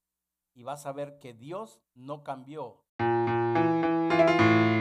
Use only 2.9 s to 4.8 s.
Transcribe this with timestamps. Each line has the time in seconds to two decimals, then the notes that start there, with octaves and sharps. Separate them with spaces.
2.99 A#2
3.27 A#2
3.55 E3
3.83 E3
4.10 E3 F4
4.19 E4
4.28 F4
4.39 A2